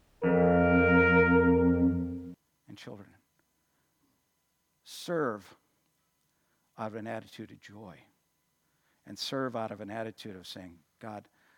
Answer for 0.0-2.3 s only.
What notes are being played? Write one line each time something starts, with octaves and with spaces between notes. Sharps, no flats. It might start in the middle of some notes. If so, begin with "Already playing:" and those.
F2 A#4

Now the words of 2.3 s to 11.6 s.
and children. Serve out of an attitude of joy and serve out of an attitude of saying, God,